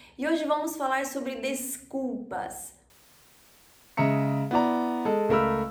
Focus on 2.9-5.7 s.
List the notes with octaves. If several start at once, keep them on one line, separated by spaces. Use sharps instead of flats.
C#3 G#3 E5 A#5 C#7
B3 E4 D5 A#5
G#3 A4
C#2 A3 A#4 B5 E6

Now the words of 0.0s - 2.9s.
E hoje vamos falar sobre desculpas.